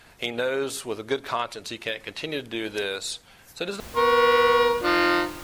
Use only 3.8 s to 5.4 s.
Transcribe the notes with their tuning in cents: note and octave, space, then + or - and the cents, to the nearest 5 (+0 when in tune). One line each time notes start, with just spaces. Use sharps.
B3 +0 A#4 +35 C#6 +0
F3 +0 D#4 -35